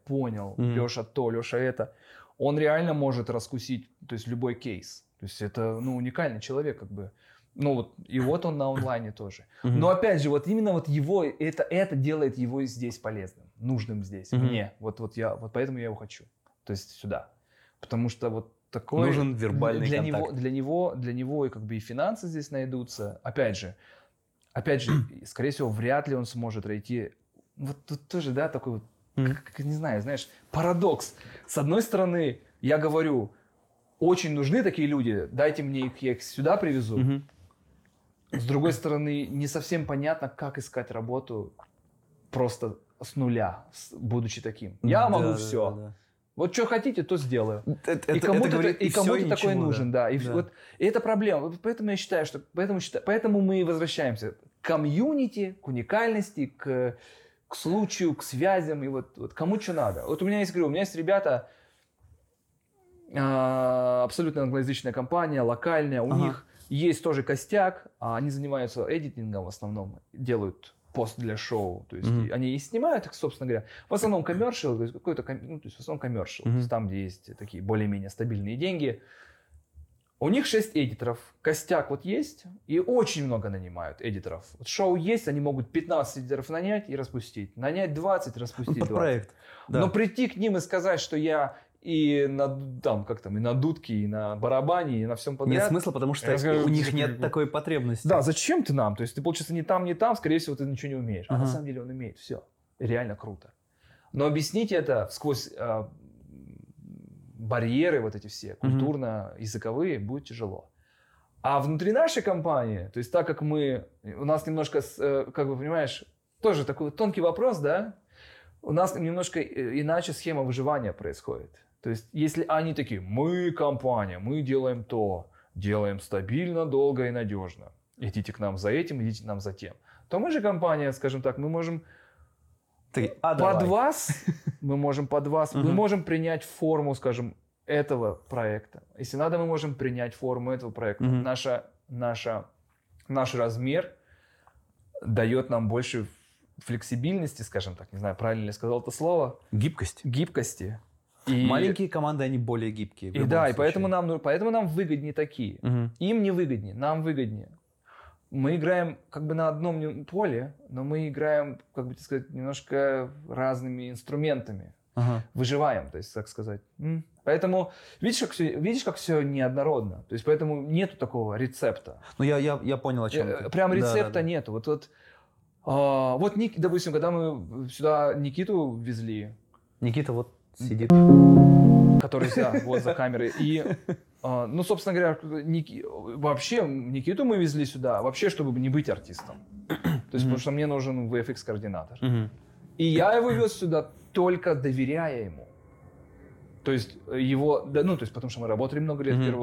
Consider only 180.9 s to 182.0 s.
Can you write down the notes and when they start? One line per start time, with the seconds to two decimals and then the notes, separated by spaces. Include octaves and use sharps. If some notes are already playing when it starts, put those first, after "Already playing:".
Already playing: F3
181.09 C#3
181.36 C#3
181.63 A#3